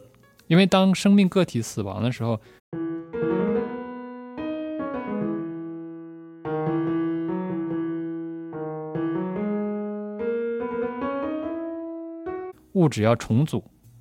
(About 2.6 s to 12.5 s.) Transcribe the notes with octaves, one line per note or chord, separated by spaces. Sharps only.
E3
A#3
E3
F#3
G#3
A#3
B3
D#4
C#4
B3
G#3
E3
D#3
E3
E3
F#3
E3
E3
D#3
E3
F#3
G#3
A#3
B3
A#3
B3
C#4
D#4
E4
F#4